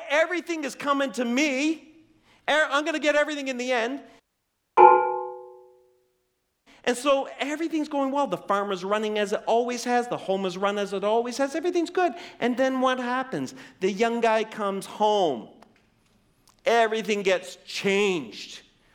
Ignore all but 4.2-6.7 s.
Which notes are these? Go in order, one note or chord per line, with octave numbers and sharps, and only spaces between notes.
F#4 A#4 B4 G#5 A5 C6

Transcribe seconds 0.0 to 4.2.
Everything is coming to me. I'm going to get everything in the end.